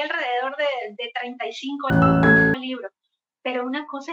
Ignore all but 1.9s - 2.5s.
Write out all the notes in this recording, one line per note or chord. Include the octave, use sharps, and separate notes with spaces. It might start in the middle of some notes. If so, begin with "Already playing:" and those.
Already playing: A1 F#6
E6
A3 G#6